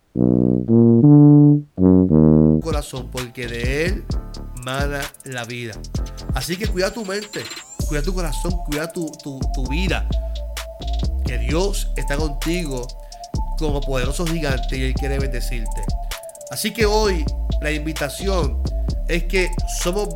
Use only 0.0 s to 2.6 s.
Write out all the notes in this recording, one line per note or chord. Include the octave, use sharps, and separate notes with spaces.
B1
A#2
D3
F#2
D#2